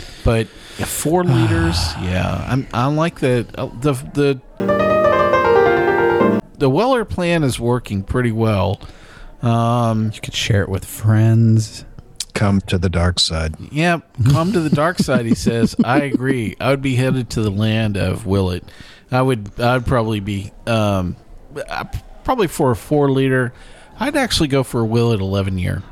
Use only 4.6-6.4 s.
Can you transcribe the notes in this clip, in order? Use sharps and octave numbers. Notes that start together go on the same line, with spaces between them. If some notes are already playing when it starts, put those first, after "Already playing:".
Already playing: A#2 G3 D4
D5
D#5
D#5
D5
C5
D5
C5
A#4
G4
F4
F4
G4
A#4
A#4
A2 G3 A#3 D4 C5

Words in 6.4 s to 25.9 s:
the Weller plan is working pretty well. Um, You could share it with friends. Come to the dark side. Yep, come to the dark side. He says. I agree. I would be headed to the land of Willet. I would. I'd probably be. Um, uh, probably for a four liter. I'd actually go for a Willet eleven year.